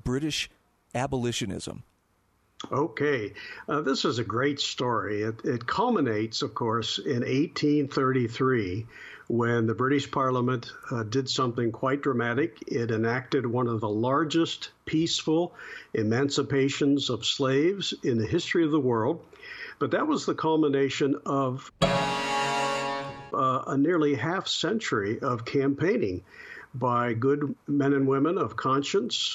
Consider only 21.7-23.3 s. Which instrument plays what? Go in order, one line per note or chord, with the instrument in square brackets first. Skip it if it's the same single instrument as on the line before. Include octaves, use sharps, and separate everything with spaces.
[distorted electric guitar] C#3 [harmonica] A#3 C#4 D4 [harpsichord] C#5 E5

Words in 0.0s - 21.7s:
British abolitionism. Okay, uh, this is a great story. It, it culminates, of course, in 1833 when the British Parliament uh, did something quite dramatic. It enacted one of the largest peaceful emancipations of slaves in the history of the world. But that was the culmination of